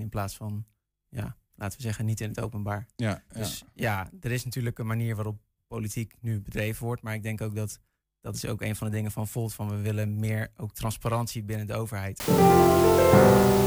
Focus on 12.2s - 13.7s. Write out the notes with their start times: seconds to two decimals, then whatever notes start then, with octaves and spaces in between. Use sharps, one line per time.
12.28 F1 F2 C3 A4
12.38 G4
12.49 F4
12.59 E4
12.70 F4
12.84 A4
12.98 C5
13.12 C2 B2 G3 B3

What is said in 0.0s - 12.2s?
In plaats van, ja, laten we zeggen, niet in het openbaar. Ja, Dus ja, er is natuurlijk een manier waarop politiek nu bedreven wordt. Maar ik denk ook dat dat is ook een van de dingen van Volt. Van we willen meer ook transparantie binnen de overheid.